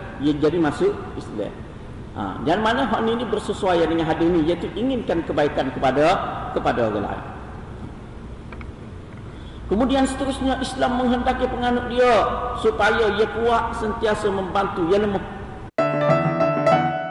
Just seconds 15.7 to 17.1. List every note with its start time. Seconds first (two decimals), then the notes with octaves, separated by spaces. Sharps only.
15.78 D3 E5
15.93 D3
16.01 D5
16.09 E2 E5
16.25 E2
16.40 D3 E5
16.57 D3
16.66 E5
16.72 E2 F#5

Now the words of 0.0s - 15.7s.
ia jadi masuk Islam. Ha, dan mana hak ini bersesuaian dengan hadis ini iaitu inginkan kebaikan kepada kepada orang lain. Kemudian seterusnya Islam menghendaki penganut dia supaya ia kuat sentiasa membantu ia lemah